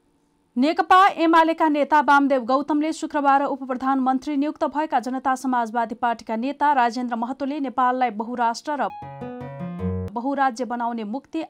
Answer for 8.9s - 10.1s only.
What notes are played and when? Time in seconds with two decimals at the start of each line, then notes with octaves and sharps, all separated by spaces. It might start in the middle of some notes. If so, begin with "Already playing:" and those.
Already playing: G#5
9.02 C#3
9.21 B3
9.40 C#3
9.59 F3
9.79 F#2